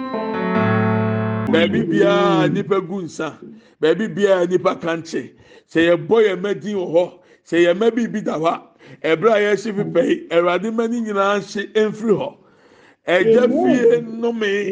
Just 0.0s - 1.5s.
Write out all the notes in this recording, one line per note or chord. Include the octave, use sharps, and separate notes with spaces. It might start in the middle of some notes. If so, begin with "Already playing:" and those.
Already playing: C4
A3
F#3
A2